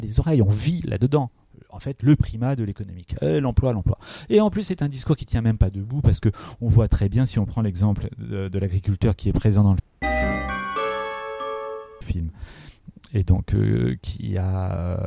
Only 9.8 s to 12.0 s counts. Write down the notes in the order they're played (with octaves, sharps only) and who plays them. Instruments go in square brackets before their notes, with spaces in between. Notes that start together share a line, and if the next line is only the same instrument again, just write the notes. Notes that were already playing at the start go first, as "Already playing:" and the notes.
[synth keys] B1 D#5 [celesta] D4 G5 B6
[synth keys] C2 G3 C7
[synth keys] C#6 F#6 D7 [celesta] G6
[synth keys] A4 C#5 [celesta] D6
[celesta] D6